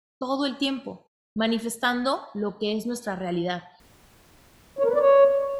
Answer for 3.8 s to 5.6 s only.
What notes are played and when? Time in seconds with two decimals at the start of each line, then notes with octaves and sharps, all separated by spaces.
4.79 C#5
4.84 A#4
4.89 B4
4.94 D5
5.00 C#5